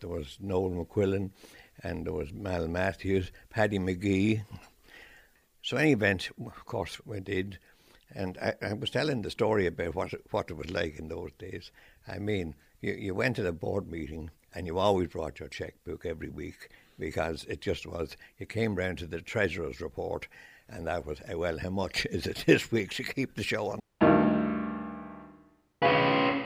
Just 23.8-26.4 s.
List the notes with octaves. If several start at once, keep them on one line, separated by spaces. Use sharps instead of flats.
D2 G2 D#3
C#3 C#4 B4